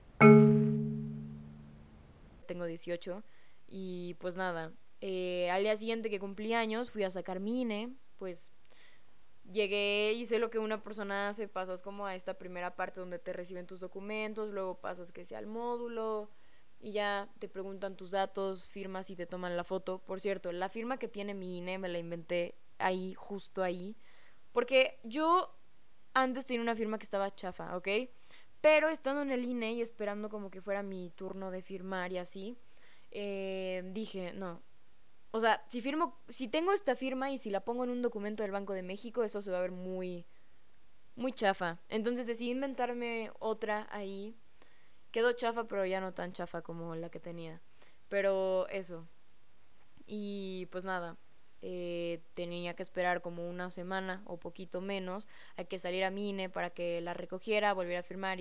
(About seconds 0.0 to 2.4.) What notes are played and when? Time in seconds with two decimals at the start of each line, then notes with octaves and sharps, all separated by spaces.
0.21 D3 A3 G#4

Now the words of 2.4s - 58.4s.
tengo 18. Y pues nada, eh, al día siguiente que cumplí años fui a sacar mi INE, pues llegué, hice lo que una persona hace, pasas como a esta primera parte donde te reciben tus documentos, luego pasas que sea al módulo y ya te preguntan tus datos, firmas y te toman la foto. Por cierto, la firma que tiene mi INE me la inventé ahí, justo ahí. Porque yo antes tenía una firma que estaba chafa, ¿ok? Pero estando en el INE y esperando como que fuera mi turno de firmar y así, eh, dije, no. O sea, si firmo, si tengo esta firma y si la pongo en un documento del Banco de México, eso se va a ver muy, muy chafa. Entonces decidí inventarme otra ahí. Quedó chafa, pero ya no tan chafa como la que tenía. Pero eso. Y pues nada, eh, tenía que esperar como una semana o poquito menos a que saliera Mine para que la recogiera, volviera a firmar